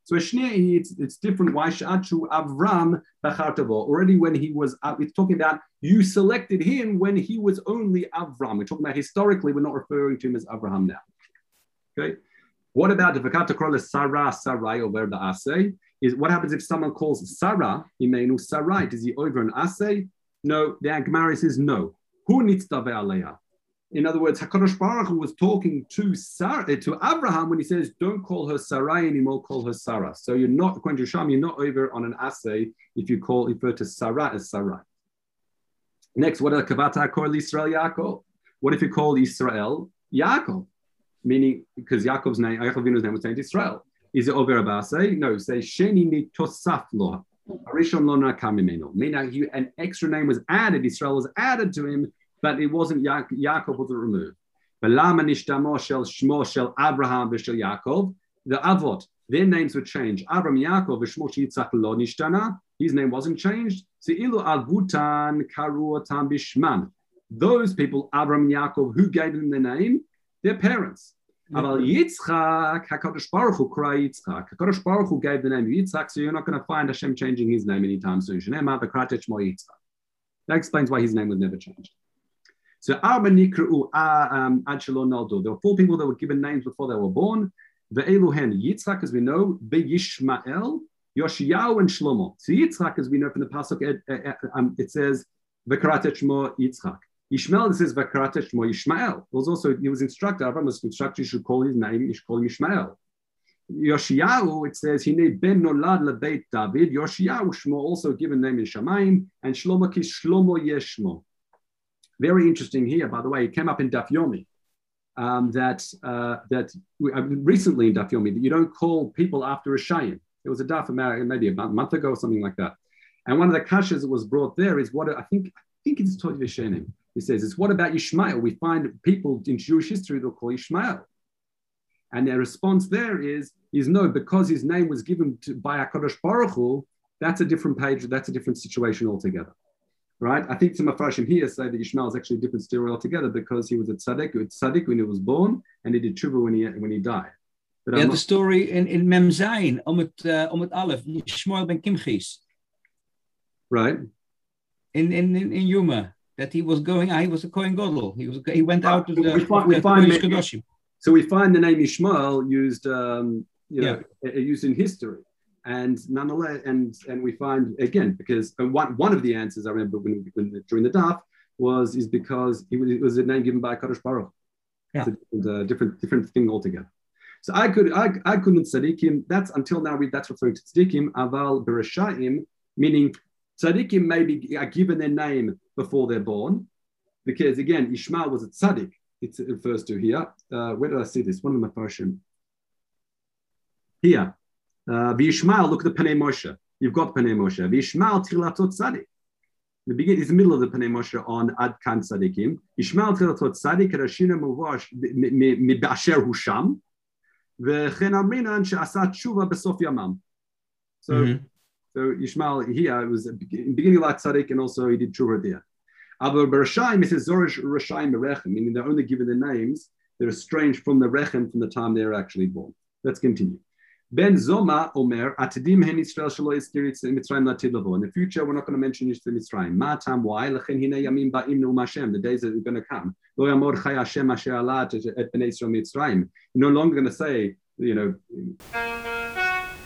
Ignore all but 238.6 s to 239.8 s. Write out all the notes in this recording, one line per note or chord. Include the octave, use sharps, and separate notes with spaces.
A#3
A#3
F#4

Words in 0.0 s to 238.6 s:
So it's it's different. Why Shachu Avram Bachartavo? Already when he was, uh, it's talking about you selected him when he was only Avram. We're talking about historically. We're not referring to him as Abraham now. Okay. What about Vakata Krola Sarah Sarai over the Ase? Is what happens if someone calls Sarah Imenu Sarai? Is he over an Ase? No, the Gemara says no. Who needs Aleya? In other words, Hakadosh Baruch Hu was talking to Sarah, eh, to Abraham when he says, "Don't call her Sarai anymore, call her Sarah." So you're not according to Sham, you're not over on an assay if you call refer to Sarah as Sarai. Next, what are Kavata call Israel Yaakov? What if you call Israel Yaakov? Meaning, because Yaakov's name, Yaakov's name was named Israel. Is it over Abase? No, say Sheni ni tosaf lo. Meaning an extra name was added, Israel was added to him, but it wasn't ya- Yaakov wasn't removed. Abraham Yaakov. The Avot, their names were changed. Abraham Yaakov v'shmo Yitzchak lo nishtana. His name wasn't changed. So ilu avutan karuotam bishman. Those people, Abraham Yaakov, who gave them the name? Their parents. Aval Yitzchak, Hakadosh Baruch Hu Kra Yitzchak. Hakadosh Baruch Hu gave the name Yitzchak, so you're not going to find Hashem changing his name anytime soon. Shnema Bekratech Mo Yitzchak. That explains why his name was never changed. So Arba Nikra'u Ad Shalom Naldo. There were four people that were given names before they were born. Ve'eluhen Yitzchak, as we know, Ve'yishmael, Yoshiyahu, and Shlomo. So Yitzchak, as we know from the pasuk, it, it, it, um, it says Bekratech Mo Yitzchak. Ishmael, is Vakarata Shmo Ishmael. Was also he was instructed. Abraham was instructed. You should call his name. You should call him Ishmael. Yoshiyahu, it says, "He Hine ben nolad lebeit David. Yoshiyahu Shmo also given name in Shemaim, and Shlomo ki Shlomo Yeshmo. Very interesting here, by the way. It came up in Daf Yomi. Um, that uh, that we, uh, recently in Daf Yomi that you don't call people after a shayim. It was a Daf maybe a month ago or something like that. And one of the kashas that was brought there is what I think I think it's Tod Vishenim. He says, it's what about Ishmael? We find people in Jewish history they'll call Ishmael. And their response there is, is no, because his name was given to, by HaKadosh Baruch Hu, that's a different page, that's a different situation altogether. Right? I think some Mepharshim here say that Ishmael is actually a different story altogether because he was a tzaddik, a tzaddik when he was born and he did tshuva when he, when he died. But yeah, the story in, in Mem Zayin, om het, uh, om het Aleph, Ishmael ben Kimchis. Right. In, in, in, in Yuma that he was going. He was a Kohen Gadol. He was. He went out to the. We find, we find so we find the name Ishmael used, um, you know, yeah. used in history, and nonetheless, and and we find again because one one of the answers I remember when, when during the daf was is because it was, it was a name given by Kadosh Baruch. Yeah. It's a different, uh, different different thing altogether. So I could I, I couldn't tzaddikim. That's until now we that's referring to tzaddikim. Aval bereshayim, meaning tzaddikim may be are given their name before they're born. Because again, Ishmael was a tzaddik, it refers to here. Uh, where did I see this? One of my portion. Here. Uh, Vishmael, look at the Panei Moshe. You've got Panei Moshe. Vishmael Tilatot Tzadik. The beginning is the middle of the Panei Moshe on Ad Kan Tzadikim. Ishmael Tilatot tzaddik. Rashina Muvash, Mibasher Husham. V'chen Amrinan She'asat Tshuva Besof Yamam. So, mm-hmm. so Ishmael here was beginning like tzaddik, and also he did Tshuva there. Aber Bereshayim it says Zorish Reshayim Rechem, meaning they're only given the names that are strange from the Rechem from the time they're actually born. Let's continue. Ben Zoma Omer Atidim Hen Israel Shalo Yiskirit Mitzrayim Latid Lavo. In the future, we're not going to mention Yisrael Mitzrayim. Ma tam why? Lechen Hine Yamim Ba'im Nu Hashem. The days that are going to come. Lo Yamor Chay Hashem Asher Alat Et Ben Israel Mitzrayim. No longer going to say you know,